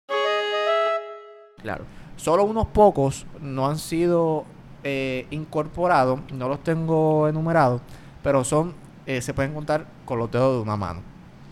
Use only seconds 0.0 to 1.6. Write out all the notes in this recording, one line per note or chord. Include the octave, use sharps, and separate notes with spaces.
G#4 C#5
D#5
D#5
E5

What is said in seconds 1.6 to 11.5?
Claro. Solo unos pocos no han sido eh, incorporados, no los tengo enumerados, pero son, eh, se pueden contar con los dedos de una mano.